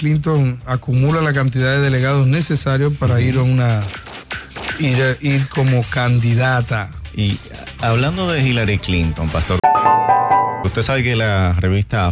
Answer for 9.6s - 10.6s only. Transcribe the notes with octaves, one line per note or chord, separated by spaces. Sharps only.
F#5 A5
D#6
A5 C6
G5 B5
G5 B5